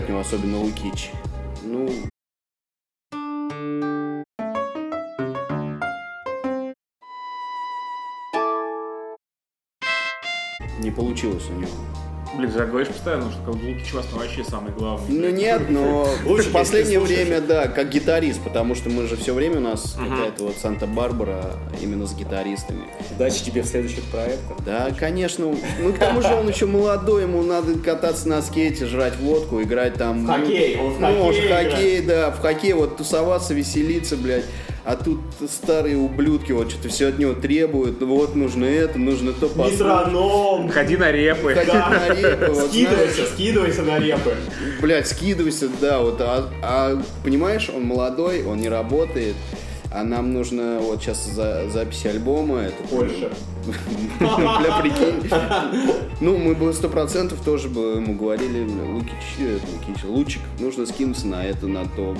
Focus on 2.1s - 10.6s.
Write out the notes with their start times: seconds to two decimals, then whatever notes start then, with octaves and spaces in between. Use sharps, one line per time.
3.12 D4
3.50 D3
3.82 G4
4.39 A3
4.55 C#5
4.75 D#4
4.92 E5
5.19 C3
5.35 C#5
5.49 D2
5.82 F5
6.26 C5
6.44 C4
7.06 B5
8.33 E4 A4 G#5 A5 D6
9.82 C5 E5
10.22 F5